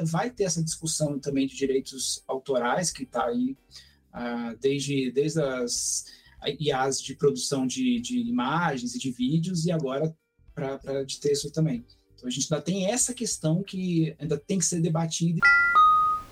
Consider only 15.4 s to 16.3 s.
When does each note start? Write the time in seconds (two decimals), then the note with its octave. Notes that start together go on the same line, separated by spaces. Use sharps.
15.43 F6 B6
15.75 D#6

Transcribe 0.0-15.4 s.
vai ter essa discussão também de direitos autorais, que está aí uh, desde, desde as IAs de produção de, de imagens e de vídeos, e agora para de texto também. Então a gente ainda tem essa questão que ainda tem que ser debatida